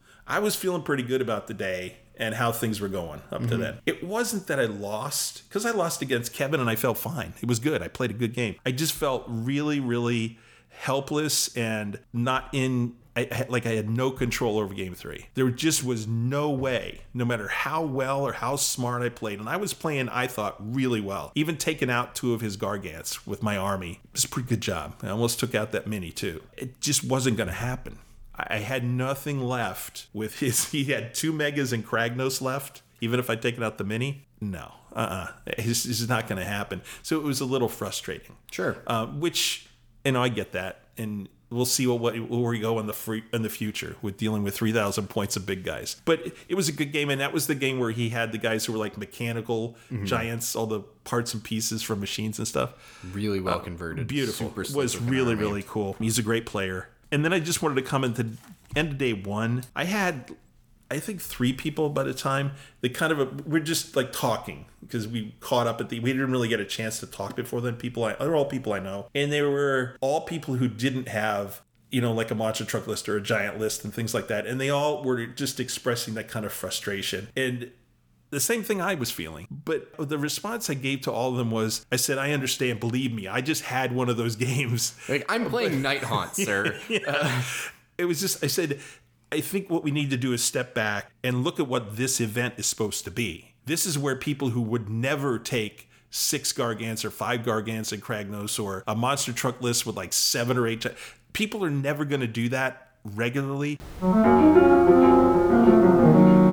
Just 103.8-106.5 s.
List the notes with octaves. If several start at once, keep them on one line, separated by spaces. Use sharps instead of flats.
F#3
A3
F#2 A#3
F#2 D#4
C#4 F4
F4
F3 C4
F#2
F#2
F3
C2 A#3
F3 A3
C2 F#3
F3
A#2 D#3
D#3 F#3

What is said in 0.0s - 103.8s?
I was feeling pretty good about the day and how things were going up to mm-hmm. then. It wasn't that I lost because I lost against Kevin and I felt fine. It was good. I played a good game. I just felt really, really helpless and not in. I- like I had no control over game three. There just was no way, no matter how well or how smart I played, and I was playing, I thought, really well. Even taking out two of his Gargants with my army it was a pretty good job. I almost took out that mini too. It just wasn't going to happen. I had nothing left with his. He had two megas and Kragnos left. Even if I'd taken out the mini, no, uh, uh this, is not going to happen. So it was a little frustrating. Sure. Uh, which, and I get that, and we'll see what, what where we go in the free, in the future with dealing with three thousand points of big guys. But it, it was a good game, and that was the game where he had the guys who were like mechanical giants, all the parts and pieces from machines and stuff really well converted. beautiful. Super was really really cool. He's a great player. And then I just wanted to comment to end of day one. I had. I think three people by the time they kind of we're just like talking because we caught up at the we didn't really get a chance to talk before then. People I they're all people I know, and they were all people who didn't have you know like a monster truck list or a giant list and things like that, and they all were just expressing that kind of frustration and the same thing I was feeling. But the response I gave to all of them was I said, I understand, believe me, I just had one of those games. Like I'm playing Nighthaunt, sir. It was just, I said, I think what we need to do is step back and look at what this event is supposed to be. This is where people who would never take six Gargants or five Gargants and Kragnos or a monster truck list with like seven or eight. gi- People are never going to do that regularly.